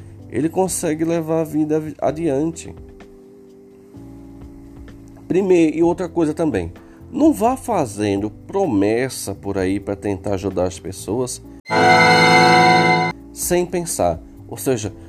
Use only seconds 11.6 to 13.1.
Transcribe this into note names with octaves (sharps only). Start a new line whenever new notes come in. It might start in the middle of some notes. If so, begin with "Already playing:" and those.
F2 A2 E3 F#5 C7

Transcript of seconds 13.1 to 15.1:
sem pensar. Ou seja,